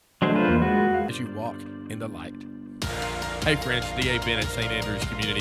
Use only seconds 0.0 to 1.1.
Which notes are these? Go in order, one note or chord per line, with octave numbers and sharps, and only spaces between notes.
F#3 G#3 A3 D4 C5
F4 B4 C5
E2 A#3
G#3 F#4
F5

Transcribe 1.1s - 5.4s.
as you walk in the light Hey friends, D.A. Bennett, St. Andrews Community